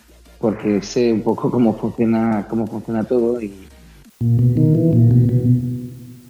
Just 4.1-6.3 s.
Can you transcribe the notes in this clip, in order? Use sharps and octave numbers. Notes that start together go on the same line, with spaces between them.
A#2
B2
D#3
E3
A#2
B2
B2